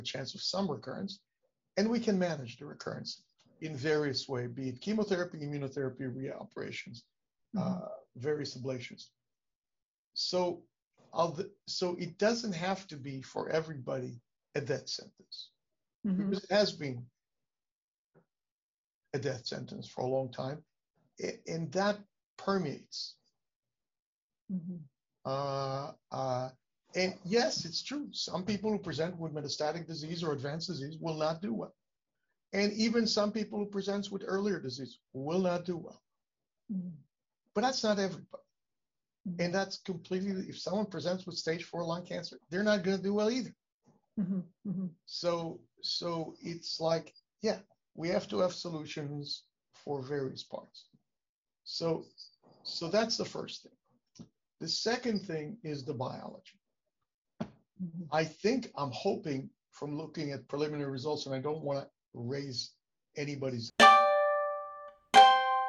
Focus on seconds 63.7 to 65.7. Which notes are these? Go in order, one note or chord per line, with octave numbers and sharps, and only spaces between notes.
D5 G5 D6
C5 G5 C6